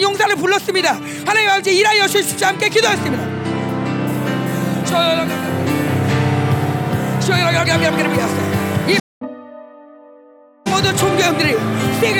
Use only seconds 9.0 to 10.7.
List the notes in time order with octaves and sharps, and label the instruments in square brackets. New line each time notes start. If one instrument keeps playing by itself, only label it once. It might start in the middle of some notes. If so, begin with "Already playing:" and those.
[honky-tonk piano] B3 D4 D#5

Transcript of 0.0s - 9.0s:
용사를 불렀습니다. 하나님 아버지 일하여 주십시오. 함께 기도했습니다. 이